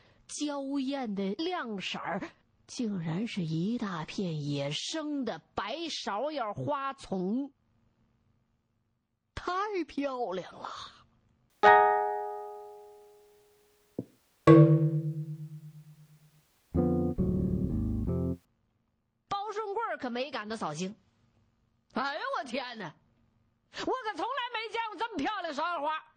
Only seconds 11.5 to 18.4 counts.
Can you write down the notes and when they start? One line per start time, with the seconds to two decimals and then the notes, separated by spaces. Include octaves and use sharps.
11.63 G#4 D#5 F#5 G#5 A#5
14.47 D3 D#3 E4 A#4 D5 C#6
16.75 F2 D3 F3 B3
17.18 D1 C2 F2 F#3
17.70 G#1 D#2
18.07 F2 C3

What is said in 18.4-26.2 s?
包顺贵可没感到扫兴。哎呦我天哪！我可从来没见过这么漂亮的芍药花，